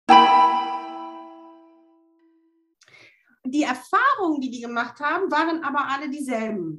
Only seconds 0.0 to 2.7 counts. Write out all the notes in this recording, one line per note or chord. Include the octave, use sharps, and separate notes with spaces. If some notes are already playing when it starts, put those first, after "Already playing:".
E4 G5 A5 B5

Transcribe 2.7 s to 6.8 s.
Die Erfahrungen, die die gemacht haben, waren aber alle dieselben.